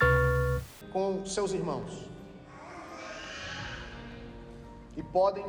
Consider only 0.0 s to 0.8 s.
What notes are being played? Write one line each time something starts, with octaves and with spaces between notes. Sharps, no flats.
C#2 C3 B4 C#6 F6 A6